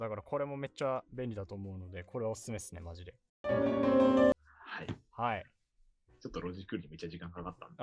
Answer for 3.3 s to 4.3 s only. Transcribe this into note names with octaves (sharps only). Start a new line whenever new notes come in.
D5
A#2 G3 A#3 C#4 D4 C#5
C#4 C#5
C4 C5
C4 C5
D5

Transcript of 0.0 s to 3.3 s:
だからこれもめっちゃ便利だと思うので、これはおすすめですね、マジで。